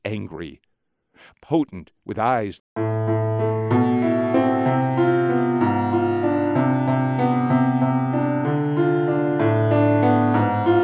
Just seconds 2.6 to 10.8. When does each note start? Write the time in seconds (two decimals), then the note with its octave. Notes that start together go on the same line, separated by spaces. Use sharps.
2.76 A2
3.08 A2
3.39 A3
3.71 B2
4.02 E4
4.34 C4
4.66 C3
4.97 F4
5.29 B3
5.61 G#2
5.92 F4
6.23 D4
6.55 C3
6.87 C3
7.18 B3
7.50 C3
7.81 C3
8.13 D4
8.45 D3
8.77 F4
9.08 D4
9.39 A2
9.71 D4
10.02 B3
10.34 G#2
10.66 F4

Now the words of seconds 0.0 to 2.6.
angry, potent, with eyes